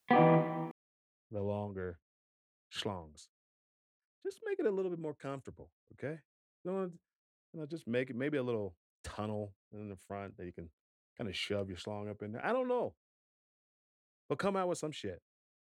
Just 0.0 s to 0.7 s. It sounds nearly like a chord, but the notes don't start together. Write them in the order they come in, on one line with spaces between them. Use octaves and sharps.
B3 G4 D#4 E3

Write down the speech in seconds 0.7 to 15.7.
the longer schlongs. Just make it a little bit more comfortable, okay? You know, you know, just make it maybe a little tunnel in the front that you can kind of shove your schlong up in there. I don't know, but come out with some shit.